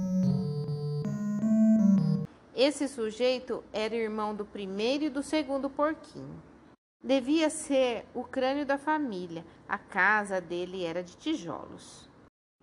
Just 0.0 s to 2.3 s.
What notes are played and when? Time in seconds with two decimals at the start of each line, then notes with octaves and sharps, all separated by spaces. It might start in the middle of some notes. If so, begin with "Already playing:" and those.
Already playing: F#3
0.23 C#3
0.30 D3
0.68 D3
1.05 G#3
1.42 A3
1.79 G3
1.98 D#3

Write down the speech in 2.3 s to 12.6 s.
Esse sujeito era irmão do primeiro e do segundo porquinho. Devia ser o crânio da família. A casa dele era de tijolos.